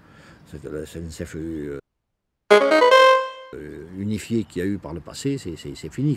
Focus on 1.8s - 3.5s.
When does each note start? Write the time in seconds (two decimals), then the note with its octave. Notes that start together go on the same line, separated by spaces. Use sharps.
2.50 G#3
2.61 C#4
2.71 D#4
2.81 B4
2.91 C5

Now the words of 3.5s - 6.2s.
unifiée qu'il y a eu par le passé, c'est fini.